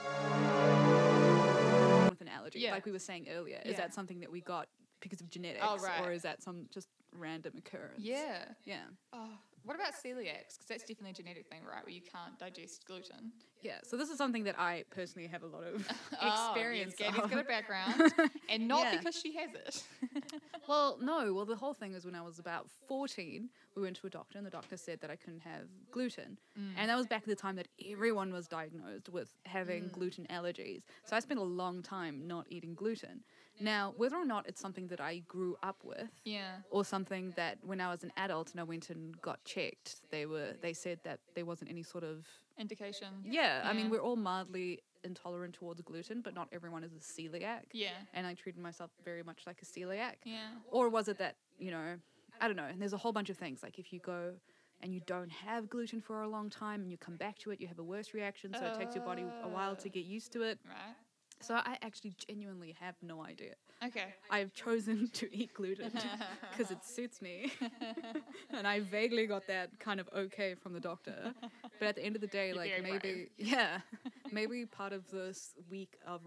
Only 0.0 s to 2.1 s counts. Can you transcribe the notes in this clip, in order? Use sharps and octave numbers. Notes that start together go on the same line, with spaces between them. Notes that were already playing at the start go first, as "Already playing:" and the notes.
Already playing: D3 G#3 C#5 F5
B4 D5
D3 F3 G#3
B4 D5
C#3 F#3 A3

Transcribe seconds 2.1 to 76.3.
with an allergy, Yeah. like we were saying earlier, is Yeah. that something that we got because of genetics, Oh, right. or is that some just random occurrence? Yeah. yeah, Oh, what about celiacs? Because that's definitely a genetic thing, right? Where you can't digest gluten. yeah. So this is something that I personally have a lot of Oh, experience. yes, Gabby's of. got a background, and not Yeah. because she has it. Well, no. Well, the whole thing is when I was about 14, we went to a doctor, and the doctor said that I couldn't have gluten. Mm. And that was back at the time that everyone was diagnosed with having Mm. gluten allergies. So I spent a long time not eating gluten. Now, whether or not it's something that I grew up with, Yeah. or something that when I was an adult and I went and got checked, they were they said that there wasn't any sort of Indication. yeah. I mean, we're all mildly intolerant towards gluten, but not everyone is a celiac. Yeah. And I treated myself very much like a celiac. Yeah. Or was it that, you know, I don't know. And there's a whole bunch of things. Like if you go and you don't have gluten for a long time and you come back to it, you have a worse reaction. So it takes your body a while to uh. get used to it. Right. So I actually genuinely have no idea. Okay. I've chosen to eat gluten because it suits me. and I vaguely got that kind of okay from the doctor. But at the end of the day, You're like maybe, brave. yeah, maybe part of this week of